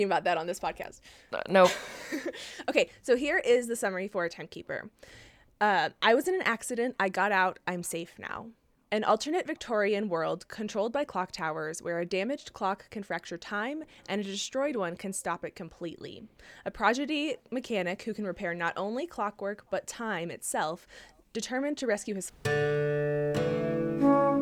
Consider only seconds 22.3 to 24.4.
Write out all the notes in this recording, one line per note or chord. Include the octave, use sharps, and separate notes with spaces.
D3
D2 E3
C#4